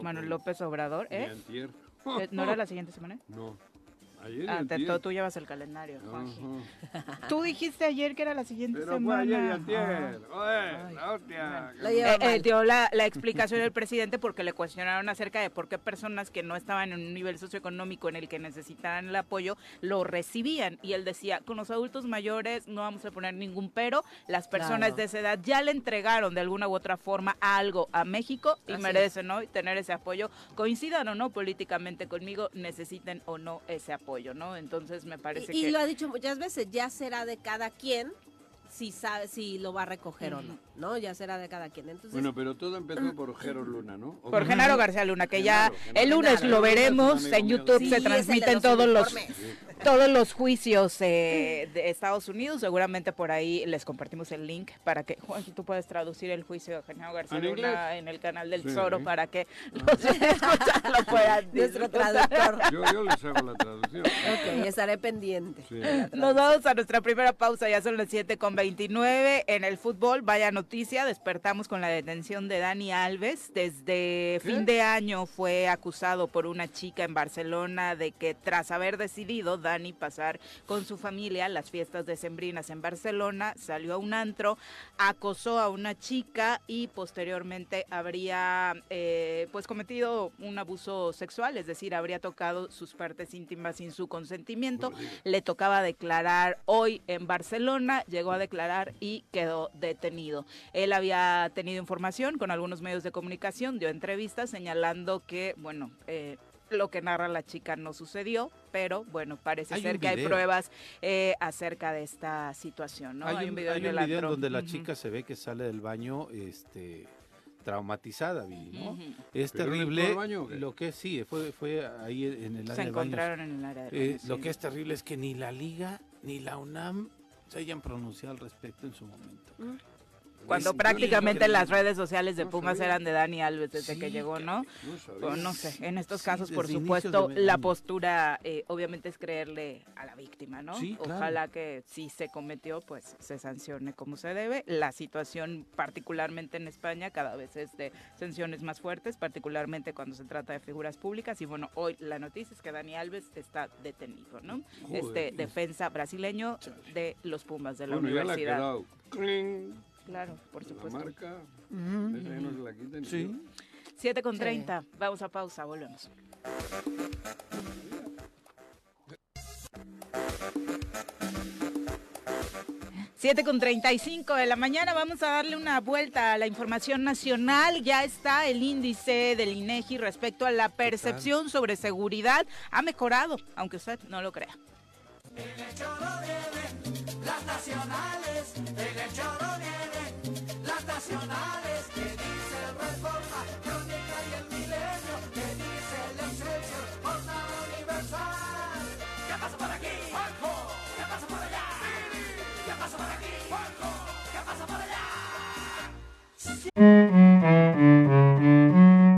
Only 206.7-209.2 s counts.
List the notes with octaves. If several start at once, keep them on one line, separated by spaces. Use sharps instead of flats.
G#3
F#3
E3
D3
C#3
D3
F#3